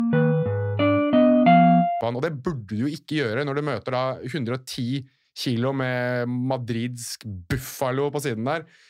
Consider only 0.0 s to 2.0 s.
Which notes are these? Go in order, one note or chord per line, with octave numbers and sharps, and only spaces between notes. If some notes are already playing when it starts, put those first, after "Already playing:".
Already playing: A#3
D#3 B4
G#2
D4 D5
B3 D#5
F3 F5